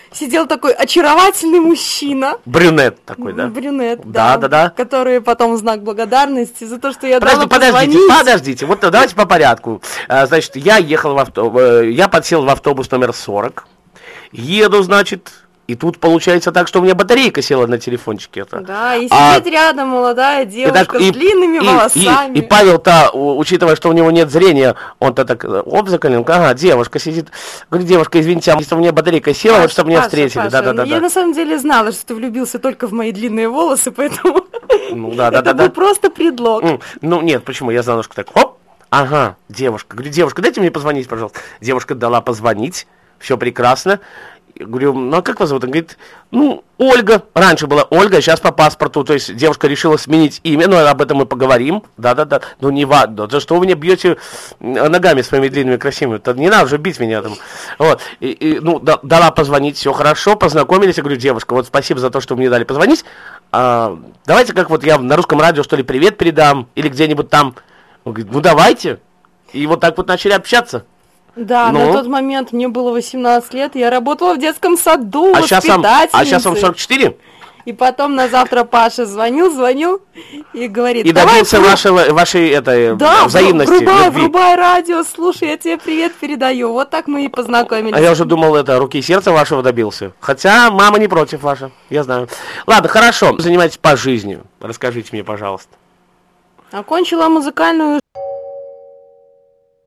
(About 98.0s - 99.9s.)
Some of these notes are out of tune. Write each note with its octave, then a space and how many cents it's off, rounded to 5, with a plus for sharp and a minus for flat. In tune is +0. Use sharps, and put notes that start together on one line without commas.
A#4 +10 C#5 +0 G5 -40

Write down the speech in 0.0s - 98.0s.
сидел такой очаровательный мужчина. Брюнет такой, да? Брюнет, да, да, да, да. Который потом знак благодарности за то, что я Подожди, дала Подождите, позвонить. подождите, вот давайте по порядку. А, значит, я ехал в автобус, э, я подсел в автобус номер 40, еду, значит, и тут получается так, что у меня батарейка села на телефончике. Это. Да, и а сидит а, рядом молодая девушка и так, и, с длинными и, волосами. И, и Павел-то, учитывая, что у него нет зрения, он-то так, оп, закалил, ага, девушка сидит. Говорит, девушка, извините, а если у меня батарейка села, Паша, вот чтобы меня встретили. Паша, да, да, да, я да. на самом деле знала, что ты влюбился только в мои длинные волосы, поэтому ну, да, да, это да, был да. просто предлог. Ну нет, почему? Я знала, что так, хоп, ага, девушка. Говорю, девушка, дайте мне позвонить, пожалуйста. Девушка дала позвонить, все прекрасно. Я говорю, ну а как вас зовут? Он говорит, ну, Ольга. Раньше была Ольга, сейчас по паспорту. То есть девушка решила сменить имя, но об этом мы поговорим. Да-да-да. Ну не важно. За что вы меня бьете ногами своими длинными красивыми? Это не надо же бить меня там. Вот. И, и, ну, да, дала позвонить, все хорошо, познакомились. Я говорю, девушка, вот спасибо за то, что вы мне дали позвонить. А, давайте как вот я на русском радио, что ли, привет передам. Или где-нибудь там. Он говорит, ну давайте. И вот так вот начали общаться. Да, ну? на тот момент мне было 18 лет, я работала в детском саду, а сейчас вам, А сейчас вам 44? И потом на завтра Паша звонил, звонил и говорит... И добился вашего, вашей этой да, взаимности, врубай, любви. врубай радио, слушай, я тебе привет передаю. Вот так мы и познакомились. А я уже думал, это руки и сердца вашего добился. Хотя мама не против ваша, я знаю. Ладно, хорошо, занимайтесь по жизни. Расскажите мне, пожалуйста. Окончила музыкальную